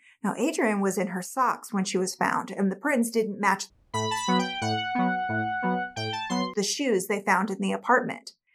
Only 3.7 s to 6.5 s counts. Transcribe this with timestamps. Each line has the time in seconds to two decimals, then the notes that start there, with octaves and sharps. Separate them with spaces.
3.94 A2 B5
4.11 A5
4.16 B5
4.28 F#3 B3
4.39 G5
4.61 A2 F#5
4.95 F#3 B3
5.29 A2
5.62 F#3 B3
5.96 A2 G5
6.13 A5
6.29 F#3 B3 C6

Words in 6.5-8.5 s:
the shoes they found in the apartment.